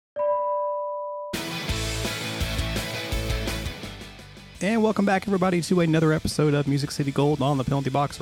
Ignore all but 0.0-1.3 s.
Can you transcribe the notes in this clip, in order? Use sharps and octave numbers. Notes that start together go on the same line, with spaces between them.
D5 B5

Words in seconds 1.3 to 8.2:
And welcome back, everybody, to another episode of Music City Gold on the Penalty Box